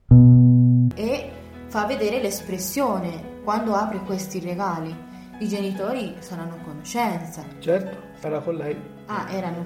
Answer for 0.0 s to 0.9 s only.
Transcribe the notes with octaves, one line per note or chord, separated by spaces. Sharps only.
B2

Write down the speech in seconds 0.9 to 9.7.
e fa vedere l'espressione quando apre questi regali. I genitori saranno a conoscenza. Certo, sarà con lei. Ah, erano